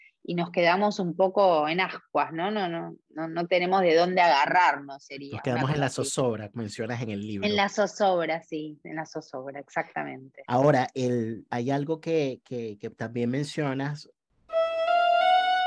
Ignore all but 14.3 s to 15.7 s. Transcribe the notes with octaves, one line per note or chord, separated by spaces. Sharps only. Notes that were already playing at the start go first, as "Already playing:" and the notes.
E5
F5
F#5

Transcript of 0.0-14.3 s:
y nos quedamos un poco en ascuas, ¿no? No, no, no, no tenemos de dónde agarrarnos, sería. Nos quedamos en la zozobra, mencionas en el libro. En la zozobra, sí, en la zozobra, exactamente. Ahora, el, hay algo que, que, que también mencionas,